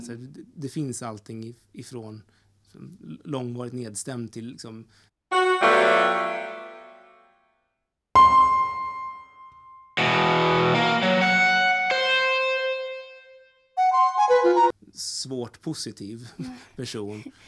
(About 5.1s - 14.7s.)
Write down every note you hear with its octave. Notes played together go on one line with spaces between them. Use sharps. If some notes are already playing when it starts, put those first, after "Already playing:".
F#4
F#3 G3 A3 B3 F4
C6
E2 B2
A#3
F#3
F#5
C5
F#5
C6
G#5
B4
F4
A#5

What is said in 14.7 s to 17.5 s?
svårt positiv person.